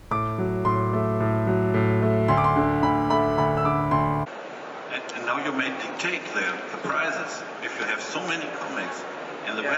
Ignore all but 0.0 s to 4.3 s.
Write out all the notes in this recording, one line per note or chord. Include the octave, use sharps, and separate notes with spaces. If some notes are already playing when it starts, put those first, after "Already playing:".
A2 D6
F#3
A2 C6
A3
A2
F#3
A2
A3
D2 C6
D6
C6
D3
D2 B5
A3 B5
D2 B5
E6
D3 D6
D2 C6